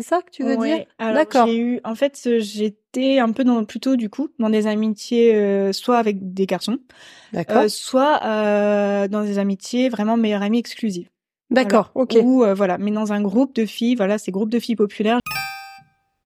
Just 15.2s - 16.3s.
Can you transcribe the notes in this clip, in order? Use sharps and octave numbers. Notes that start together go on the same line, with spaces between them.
G5 A5 D#6